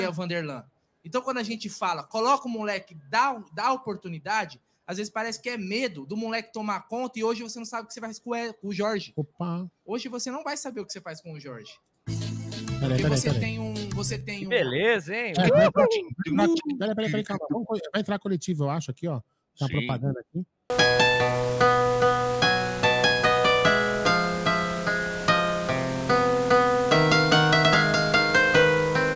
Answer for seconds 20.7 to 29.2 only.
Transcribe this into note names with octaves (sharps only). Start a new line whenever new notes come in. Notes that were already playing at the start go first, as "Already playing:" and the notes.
Already playing: B3
B2 G#5
A5
B2
B3
B3
F#3 G#5
B2 A5
G#5
B3 D#5
D5
G#3 E5
F3 F5
F3 E5
G#3
F3 D#5
C3
B3
B3
D#3 E5
F5
D#3 F#5
E5
E5
G#3 F5
F5
D#3 F5
C5
D#3 B4
C4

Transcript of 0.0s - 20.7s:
é o Vanderlan. Então, quando a gente fala, coloca o moleque, dá, dá oportunidade, às vezes parece que é medo do moleque tomar conta e hoje você não sabe o que você faz com o com o Jorge. Opa. Hoje você não vai saber o que você faz com o Jorge. Peraí, Porque peraí, você peraí. tem um. Você tem um. Beleza, hein? É, vai entrar- Peraí, peraí, peraí, calma. Vamos vai entrar coletivo, eu acho, aqui, ó. Tá propaganda aqui.